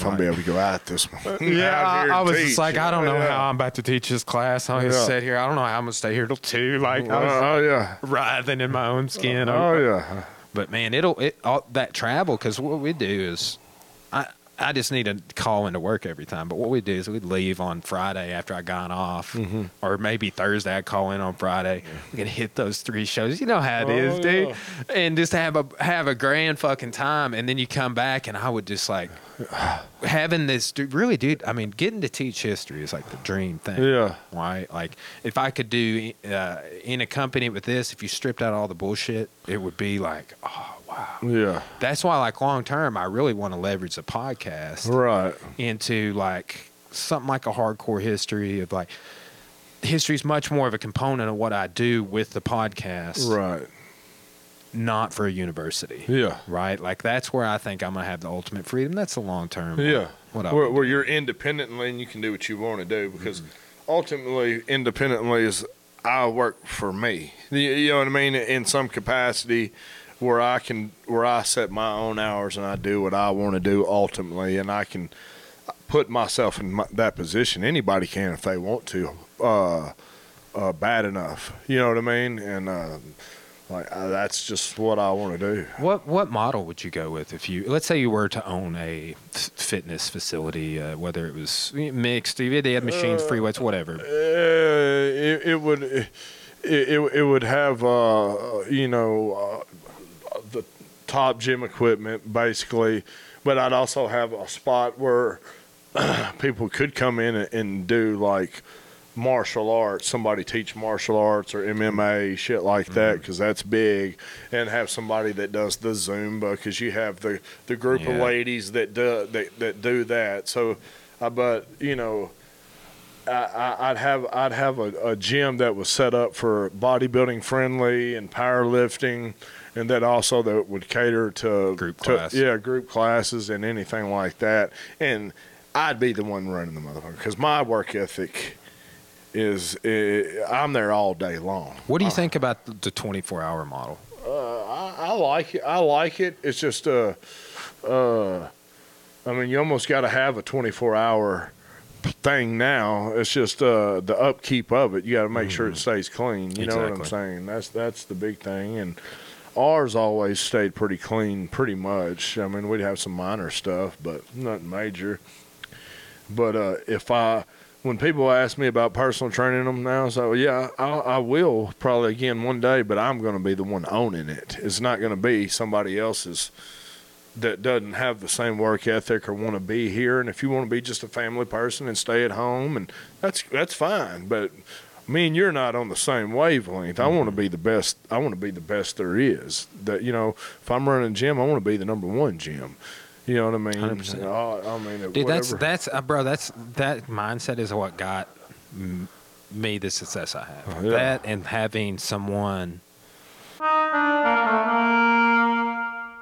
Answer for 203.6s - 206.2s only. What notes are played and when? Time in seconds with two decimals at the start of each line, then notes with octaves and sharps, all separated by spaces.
203.62 D#4
203.93 D4
204.25 A#3
204.36 A#3
204.46 A3
204.67 A#3